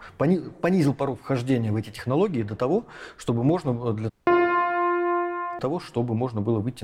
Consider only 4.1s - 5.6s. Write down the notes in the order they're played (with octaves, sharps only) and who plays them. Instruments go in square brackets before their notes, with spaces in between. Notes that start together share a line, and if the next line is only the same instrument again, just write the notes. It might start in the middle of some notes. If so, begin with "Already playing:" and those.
[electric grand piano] F4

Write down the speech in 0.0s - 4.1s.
пони- понизил порог вхождения в эти технологии до того, чтобы можно, для